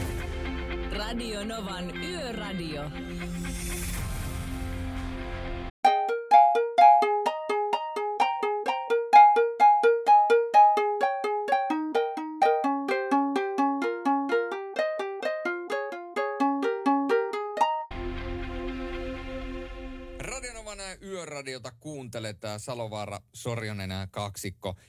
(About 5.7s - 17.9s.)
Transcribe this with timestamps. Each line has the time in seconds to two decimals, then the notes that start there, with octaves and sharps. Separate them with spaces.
5.84 G#4 D#5 G5
6.09 A#4
6.31 F5 G#5
6.55 A#4
6.78 F5 G#5
7.02 G#4
7.26 D#5 A#5
7.49 G#4
7.73 D#5 A#5
7.96 G#4
8.20 C5 G5 A#5
8.43 G#4
8.66 C5 G5 A#5
8.90 A#4
9.13 F5 G#5
9.36 A#4
9.60 F5 G#5
9.83 A#4
10.06 D#5 G#5
10.30 A#4
10.54 D#5 G#5
10.77 G#4
11.01 C#5 G5
11.24 G#4
11.48 C#5 G5
11.70 D#4
11.95 A#4 D#5 G5
12.17 D#4
12.42 A#4 D#5 G5
12.64 C#4
12.88 G4 C5
13.11 C#4
13.36 G4 C5
13.58 C#4
13.82 F4 A#4
14.05 C#4
14.29 F4 A#4
14.51 G4
14.76 C5 D#5
14.99 G4
15.22 C5 D#5
15.45 F4
15.70 G#4 C#5
15.92 F4
16.16 G#4 C#5
16.40 C#4
16.62 G4 A#4
16.86 C#4
17.09 G4 A#4
17.33 G#4
17.57 D#5 A#5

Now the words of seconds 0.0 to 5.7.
Radio Novan Yöradio.